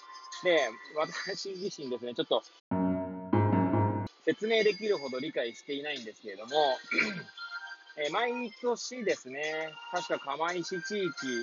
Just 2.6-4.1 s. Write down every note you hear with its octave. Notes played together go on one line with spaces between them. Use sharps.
F#2
G#2
F#2
G#2